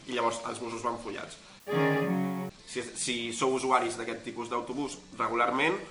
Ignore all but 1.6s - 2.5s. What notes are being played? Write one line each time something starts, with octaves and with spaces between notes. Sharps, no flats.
D3 D#3 C#4 G#4 D5
C#3 F#3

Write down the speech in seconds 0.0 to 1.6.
I llavors els busos van follats.